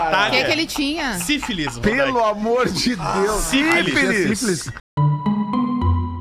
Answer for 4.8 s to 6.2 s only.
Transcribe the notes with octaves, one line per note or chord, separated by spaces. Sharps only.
D3 B5
G#3 B5
B3 C6
F2 B5